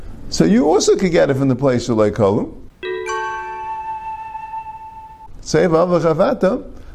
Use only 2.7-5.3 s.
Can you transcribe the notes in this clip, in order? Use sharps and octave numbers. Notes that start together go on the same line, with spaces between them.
F#4 A4
A5 C#6 G6 D7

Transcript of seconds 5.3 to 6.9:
Say v'avachavata.